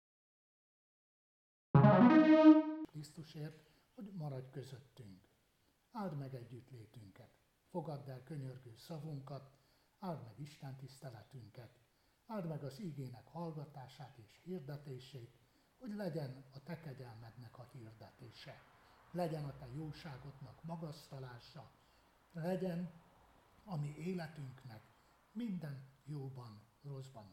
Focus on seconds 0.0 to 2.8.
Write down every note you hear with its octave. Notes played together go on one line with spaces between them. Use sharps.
C#3
G#3
F#3
B3
D#4